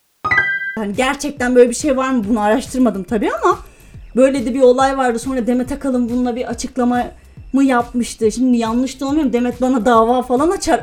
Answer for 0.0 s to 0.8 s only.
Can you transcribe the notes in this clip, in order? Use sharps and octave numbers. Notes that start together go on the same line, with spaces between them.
D#6
B6
G6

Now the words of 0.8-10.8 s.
Hani gerçekten böyle bir şey var mı bunu araştırmadım tabii ama böyle de bir olay vardı. Sonra Demet Akalın bununla bir açıklama mı yapmıştı. Şimdi yanlış da olmuyorum. Demet bana dava falan açar.